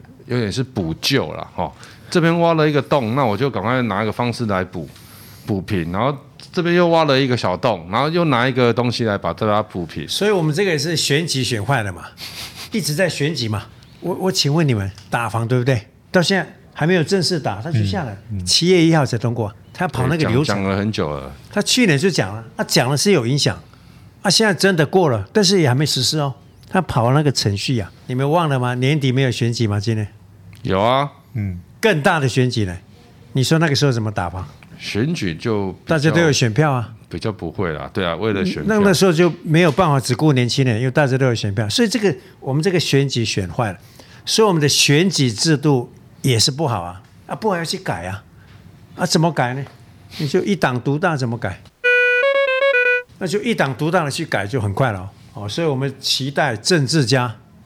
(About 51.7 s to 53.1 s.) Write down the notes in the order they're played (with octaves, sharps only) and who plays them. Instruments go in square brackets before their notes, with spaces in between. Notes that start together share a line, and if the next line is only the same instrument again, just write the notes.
[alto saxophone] B4
C#5
C#5
C5
C#5
B4
B4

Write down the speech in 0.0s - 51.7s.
有点是补救了哈。这边挖了一个洞，那我就赶快拿一个方式来补。补平，然后这边又挖了一个小洞，然后又拿一个东西来把这它补平。所以，我们这个也是选举选坏了嘛，一直在选举嘛。我我请问你们，打房对不对？到现在还没有正式打，他就下来，七、嗯嗯、月一号才通过，他跑那个流程，讲了很久了。他去年就讲了，他讲了是有影响，啊，现在真的过了，但是也还没实施哦。他跑那个程序呀、啊，你们忘了吗？年底没有选举吗？今年有啊，嗯，更大的选举呢？你说那个时候怎么打吧？选举就大家都有选票啊，比较不会啦，对啊，为了选票，那那时候就没有办法只顾年轻人，因为大家都有选票，所以这个我们这个选举选坏了，所以我们的选举制度也是不好啊，啊不好要去改啊，啊怎么改呢？你就一党独大怎么改？